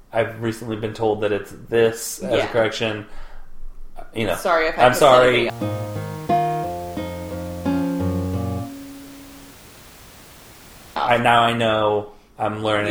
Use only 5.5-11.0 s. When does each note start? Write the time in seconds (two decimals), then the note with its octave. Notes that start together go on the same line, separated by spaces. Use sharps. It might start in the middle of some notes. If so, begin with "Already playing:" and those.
Already playing: A#2
5.61 G#2 D#4
5.95 D#3
6.29 D#3 F4
6.63 F2
6.97 F2 D#4
7.31 F2
7.65 F3 C#4
8.00 F#2
8.33 A#2